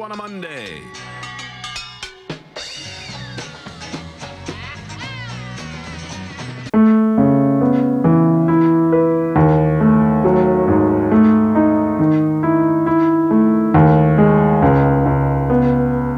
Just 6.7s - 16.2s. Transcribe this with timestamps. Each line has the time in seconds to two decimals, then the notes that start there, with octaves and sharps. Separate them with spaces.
6.74 A3
7.18 C#3
7.61 B3
8.04 E3
8.48 E4
8.92 B4
9.36 D#2
9.80 A3
10.24 F#3
10.68 G#2
11.11 A3
11.55 D#4
11.99 D#3
12.43 E4
12.86 E4
13.31 A3
13.74 D#2
14.18 G#3
14.62 C#2
15.06 C#2
15.50 B3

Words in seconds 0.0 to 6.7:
on a Monday.